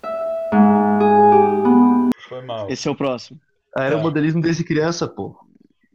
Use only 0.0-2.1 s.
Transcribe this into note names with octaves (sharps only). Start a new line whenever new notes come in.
E5
G#2
G#4
G4
B3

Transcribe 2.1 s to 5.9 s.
Foi mal. Esse é o próximo. Aeromodelismo desde criança, pô.